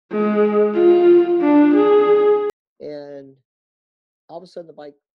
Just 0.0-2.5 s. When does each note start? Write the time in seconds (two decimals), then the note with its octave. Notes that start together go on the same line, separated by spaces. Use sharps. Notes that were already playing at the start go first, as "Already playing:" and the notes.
0.12 G#3
0.75 F4
1.41 D4
1.74 G#4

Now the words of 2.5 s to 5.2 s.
and all of a sudden the bike